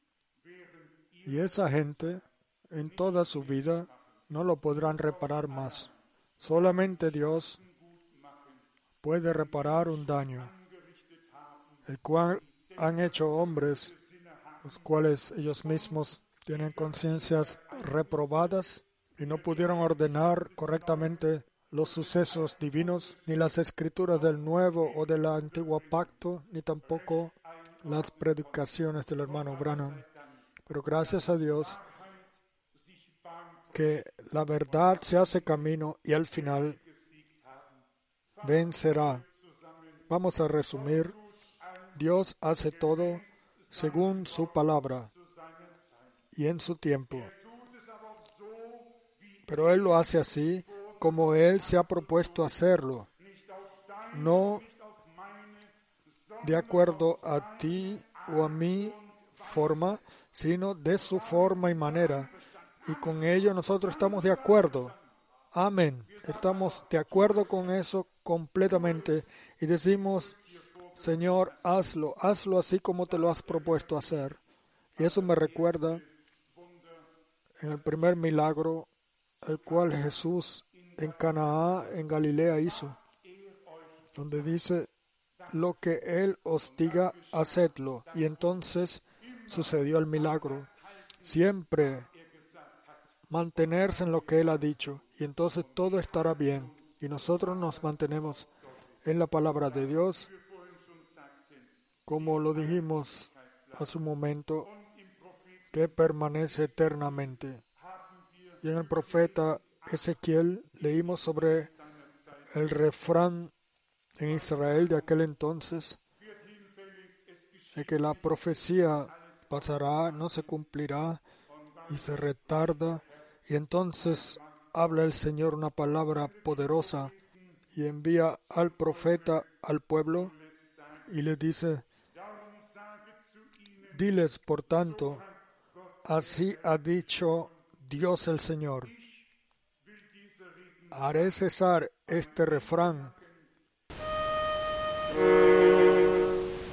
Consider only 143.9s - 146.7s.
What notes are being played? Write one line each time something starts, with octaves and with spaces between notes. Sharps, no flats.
D#5
D#3 F#3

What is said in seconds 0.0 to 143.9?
Y esa gente, en toda su vida, no lo podrán reparar más. Solamente Dios puede reparar un daño, el cual han hecho hombres, los cuales ellos mismos tienen conciencias reprobadas y no pudieron ordenar correctamente los sucesos divinos, ni las escrituras del nuevo o del antiguo pacto, ni tampoco las predicaciones del hermano Branham. Pero gracias a Dios que la verdad se hace camino y al final vencerá. Vamos a resumir. Dios hace todo según su palabra y en su tiempo. Pero Él lo hace así como Él se ha propuesto hacerlo, no de acuerdo a ti o a mi forma, sino de su forma y manera. Y con ello nosotros estamos de acuerdo. Amén. Estamos de acuerdo con eso completamente y decimos, Señor, hazlo, hazlo así como te lo has propuesto hacer. Y eso me recuerda en el primer milagro, el cual Jesús en Canaá, en Galilea, hizo, donde dice, lo que Él os diga, hacedlo. Y entonces sucedió el milagro. Siempre mantenerse en lo que Él ha dicho, y entonces todo estará bien. Y nosotros nos mantenemos en la palabra de Dios, como lo dijimos hace un momento, que permanece eternamente. Y en el profeta Ezequiel leímos sobre el refrán en Israel de aquel entonces, de que la profecía pasará, no se cumplirá y se retarda, y entonces habla el Señor una palabra poderosa y envía al profeta al pueblo y le dice, diles por tanto, Así ha dicho Dios el Señor. Haré cesar este refrán